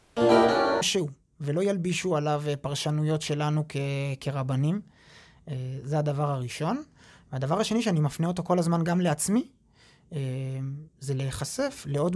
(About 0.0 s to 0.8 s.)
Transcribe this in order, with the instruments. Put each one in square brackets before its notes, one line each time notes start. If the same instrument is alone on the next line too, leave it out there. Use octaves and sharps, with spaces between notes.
[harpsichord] A#2 A#3 [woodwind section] D4
[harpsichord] E4 G4 A#4 [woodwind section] D#5 F#5 G5
[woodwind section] C#4 [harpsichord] D4
[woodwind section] F#2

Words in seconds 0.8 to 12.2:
שהוא, ולא ילבישו עליו אה, פרשנויות שלנו כ- כרבנים. אה, זה הדבר הראשון. והדבר השני שאני מפנה אותו כל הזמן גם לעצמי, אה, זה להיחשף לעוד